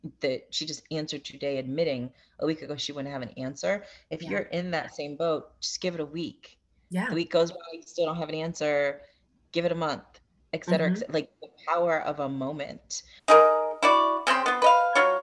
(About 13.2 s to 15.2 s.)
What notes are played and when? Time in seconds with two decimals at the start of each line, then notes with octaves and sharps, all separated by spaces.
13.28 D#4 G#4 A#4
13.83 E4 F#4 D5
14.27 C#3 C4 G5 C6
14.46 B3 F4
14.62 B4 D#5 F5
14.95 F#3 F4 C#5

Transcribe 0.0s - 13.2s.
that she just answered today admitting a week ago she wouldn't have an answer if yeah. you're in that same boat just give it a week yeah the week goes by you still don't have an answer give it a month etc mm-hmm. like the power of a moment